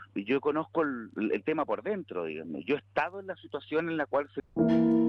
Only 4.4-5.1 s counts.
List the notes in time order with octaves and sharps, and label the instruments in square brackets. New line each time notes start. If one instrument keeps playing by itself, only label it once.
[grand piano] E3 A#3 E4